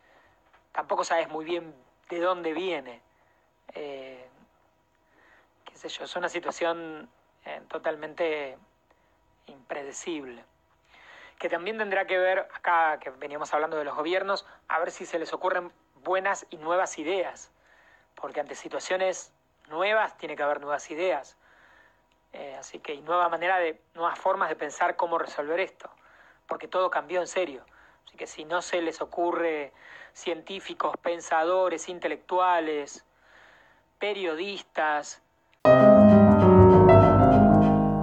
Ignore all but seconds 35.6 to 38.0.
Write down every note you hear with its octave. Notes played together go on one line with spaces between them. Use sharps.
C3 D#5
G#3
G#2
G3
G2
F#3
F#2
G#1
G2 E5
G#1 E5
C3 F5
G#3
D#3